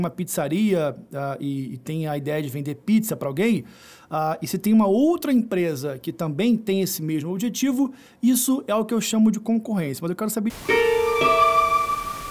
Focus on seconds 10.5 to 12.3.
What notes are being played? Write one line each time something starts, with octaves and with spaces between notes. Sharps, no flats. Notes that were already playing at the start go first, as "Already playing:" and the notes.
A4 A#4 D6
E5